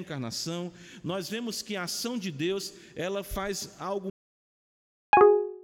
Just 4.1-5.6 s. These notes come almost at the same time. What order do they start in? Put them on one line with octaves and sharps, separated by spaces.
G#5 F#4 G#4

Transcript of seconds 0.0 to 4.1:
encarnação, nós vemos que a ação de Deus, ela faz algo